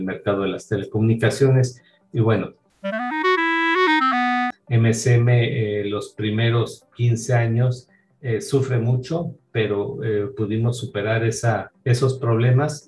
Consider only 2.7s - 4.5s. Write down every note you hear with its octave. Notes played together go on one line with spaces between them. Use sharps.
G3
A3
B3
D#4
F#4
E4
F#4
D#4
C4
B3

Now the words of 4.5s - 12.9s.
MSM eh, los primeros 15 años eh, sufre mucho, pero eh, pudimos superar esa, esos problemas